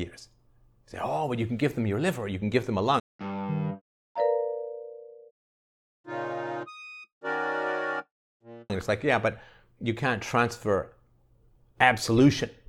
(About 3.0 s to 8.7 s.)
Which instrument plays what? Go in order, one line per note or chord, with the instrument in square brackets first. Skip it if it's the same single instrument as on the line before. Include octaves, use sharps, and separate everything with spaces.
[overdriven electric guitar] G2
[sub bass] D#3
[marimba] A#4 B4 D5 F5 A#5
[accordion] A#2 C#3 D#4 F4
D#6
D#3 C#4 F#4 A#4 D5
A#2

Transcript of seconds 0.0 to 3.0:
years. Say, oh, well, you can give them your liver, you can give them a lung.